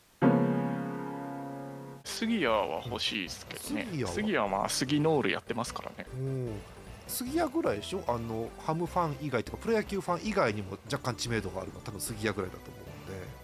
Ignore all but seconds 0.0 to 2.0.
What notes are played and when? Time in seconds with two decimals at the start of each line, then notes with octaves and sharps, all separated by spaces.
0.22 C#3 F3 G#3 A#3 B3 C#4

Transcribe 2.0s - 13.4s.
杉谷は欲しいですけどね。杉谷は？杉谷はまあ杉ノールやってますからね。うん杉谷ぐらいでしょ？あのハムファン以外とかプロ野球ファン以外にも若干知名度があるのは多分杉谷ぐらいだと思うんで、